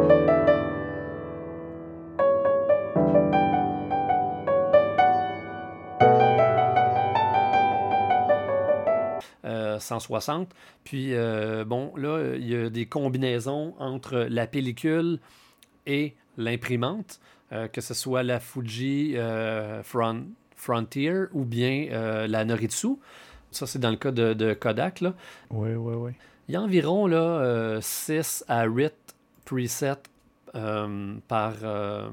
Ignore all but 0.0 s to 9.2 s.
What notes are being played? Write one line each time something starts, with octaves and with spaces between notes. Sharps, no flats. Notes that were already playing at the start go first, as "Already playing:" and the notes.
Already playing: E2 D3 A3 C#5
D5
E5
D5
C#5
C#5
D5
E2 D3 G3 E5
D5
G5
F#5
G5
F#5
C#5
D5
F#5
B2 A3 F#5
G5
E5
F#5
F#5
G5
A5
G5
G5
G5
G5
F#5
D5
C#5
D5
E5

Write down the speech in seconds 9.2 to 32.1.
euh, 160. Puis, bon, là, il y a des combinaisons entre la pellicule et l'imprimante, euh, que ce soit la Fuji euh, Front- Frontier ou bien euh, la Noritsu. Ça, c'est dans le cas de, de Kodak. Là. Oui, oui, oui. Il y a environ là, 6 à 8 presets par,